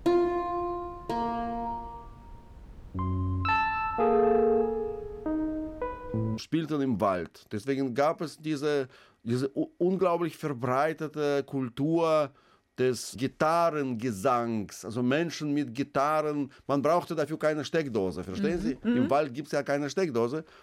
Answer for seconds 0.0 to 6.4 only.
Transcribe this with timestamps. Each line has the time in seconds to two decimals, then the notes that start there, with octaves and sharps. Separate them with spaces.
0.06 F4
1.09 A#3
2.95 F#2 C6
3.45 A5 E6
3.98 A#3 G#4 A4
5.26 D#4
5.82 B4
6.14 A2